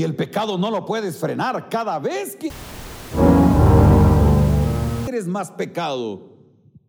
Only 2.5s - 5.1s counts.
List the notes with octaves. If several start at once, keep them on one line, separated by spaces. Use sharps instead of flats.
G#1 E2 E3 F#3 A#3 C#4
G1 D#2 A#2 D3 G3
D2
A#2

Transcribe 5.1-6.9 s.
eres más pecado.